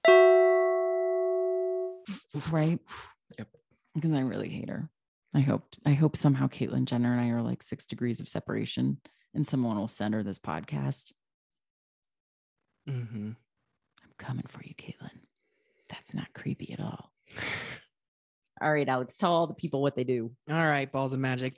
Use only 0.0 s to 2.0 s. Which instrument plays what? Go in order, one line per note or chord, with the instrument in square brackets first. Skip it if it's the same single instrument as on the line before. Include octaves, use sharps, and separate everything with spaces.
[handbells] F#4 E5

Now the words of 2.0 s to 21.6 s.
right? Yep. Because I really hate her. I hope I hope somehow Caitlyn Jenner and I are like six degrees of separation, and someone will send her this podcast. hmm I'm coming for you, Caitlyn. That's not creepy at all. All right, Alex, tell all the people what they do. All right, balls of magic.